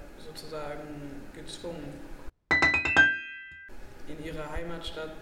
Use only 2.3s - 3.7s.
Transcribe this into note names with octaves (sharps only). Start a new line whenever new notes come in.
B6
B6
D#7
E7
G6